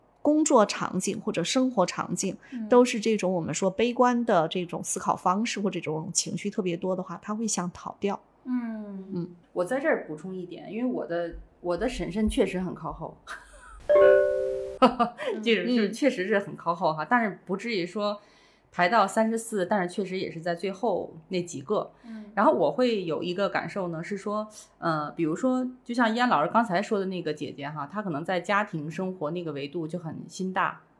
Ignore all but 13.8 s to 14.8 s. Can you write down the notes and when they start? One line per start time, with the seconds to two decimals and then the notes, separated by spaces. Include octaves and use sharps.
13.89 D5
13.95 G4
14.01 C5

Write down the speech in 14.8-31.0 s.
这个是嗯确实是很靠后哈，但是不至于说排到三十四，但是确实也是在最后那几个。嗯然后我会有一个感受呢，是说，呃，比如说，就像依安老师刚才说的那个姐姐哈，她可能在家庭生活那个维度就很心大，